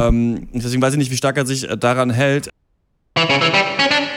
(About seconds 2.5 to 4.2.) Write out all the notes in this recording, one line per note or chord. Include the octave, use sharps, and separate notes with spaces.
E3
C#3
E3
G3
C#4
D4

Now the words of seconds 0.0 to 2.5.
Ähm, deswegen weiß ich nicht, wie stark er sich äh, daran hält.